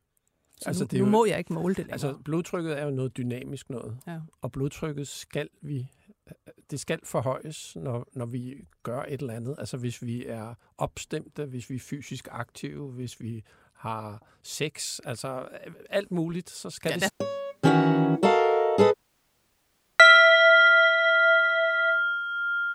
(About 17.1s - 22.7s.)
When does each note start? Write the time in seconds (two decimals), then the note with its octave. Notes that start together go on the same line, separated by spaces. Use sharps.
17.20 C#5
17.63 D#3 E3 C#4 F#4 C5 F#5
18.23 F#4 A4 A#4 D#5 F5
18.78 G#4 A4 B4 D#5
20.00 E5 F6 B6